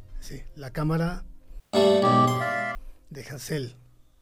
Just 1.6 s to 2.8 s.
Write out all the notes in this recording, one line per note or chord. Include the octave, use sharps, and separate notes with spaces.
G2 G3 A3
B1 G#2 G4
C6
D5 E5 F5